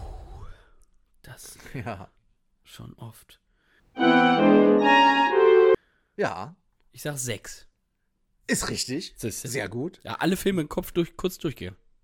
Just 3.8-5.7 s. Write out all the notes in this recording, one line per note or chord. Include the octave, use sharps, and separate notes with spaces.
E3 B3 C4 E4 F#5 G5
G#3 B3 D4 C5
C#4 G#5 A#5
F#4 G4 A4 C5